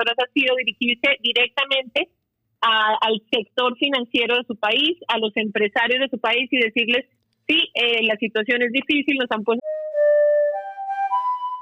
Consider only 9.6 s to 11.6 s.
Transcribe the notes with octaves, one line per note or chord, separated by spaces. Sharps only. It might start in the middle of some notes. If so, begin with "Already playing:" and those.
D#5
D5
G5
G5
B5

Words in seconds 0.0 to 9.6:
horas ha sido dirigirse directamente al sector financiero de su país, a los empresarios de su país y decirles, sí, eh, la situación es difícil, nos han